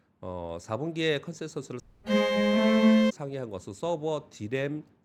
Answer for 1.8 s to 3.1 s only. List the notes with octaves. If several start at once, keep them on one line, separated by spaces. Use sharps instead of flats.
G#3 C5
A3